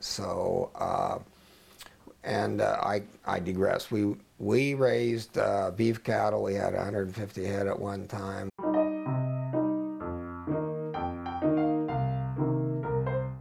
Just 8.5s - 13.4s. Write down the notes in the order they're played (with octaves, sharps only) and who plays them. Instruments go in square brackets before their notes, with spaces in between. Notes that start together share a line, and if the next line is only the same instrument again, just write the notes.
[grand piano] G3 D#4
D#5
C3
G3 D#4
F2
D#3 A#3 D#4
F2 G5
G5
D#3 A#3 D#4
F5
C2 F5
C3 D#3 A#3
C2 A#4
C5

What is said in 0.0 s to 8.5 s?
So, uh, and uh, I, I digress. We, we raised uh, beef cattle. We had 150 head at one time.